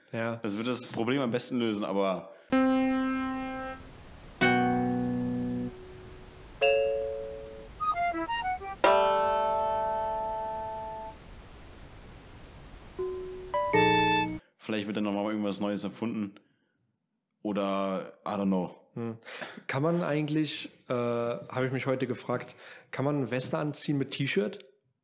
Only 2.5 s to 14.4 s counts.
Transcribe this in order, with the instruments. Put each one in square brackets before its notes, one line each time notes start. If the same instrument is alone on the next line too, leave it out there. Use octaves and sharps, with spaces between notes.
[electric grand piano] C4
[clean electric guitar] F#2 B2 B3 [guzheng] F#4 F#5 G5
[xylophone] A4 C#5 F5 E7 F7
[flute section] D#6
F5
E4
A#5
F#5
G4
[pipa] G3 A3
[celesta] F#4
[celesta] D5 [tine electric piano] B5
[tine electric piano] A#1 D#4 C#7 [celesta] G#4 A4 A#6 [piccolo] A5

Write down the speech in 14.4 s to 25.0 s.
vielleicht wird dann nochmal irgendwas Neues erfunden. Oder, I don't know. Kann man eigentlich, äh, habe ich mich heute gefragt, kann man eine Weste anziehen mit T-Shirt?